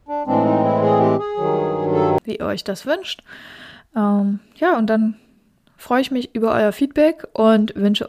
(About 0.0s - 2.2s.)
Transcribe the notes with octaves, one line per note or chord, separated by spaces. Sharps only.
D4
A2 E3 G#3 C4 D4
D#4
E4
G#4
G4
G#4
G2 D#3 F#3
A4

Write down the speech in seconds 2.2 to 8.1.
wie ihr euch das wünscht. Ähm, ja, und dann freue ich mich über euer Feedback und wünsche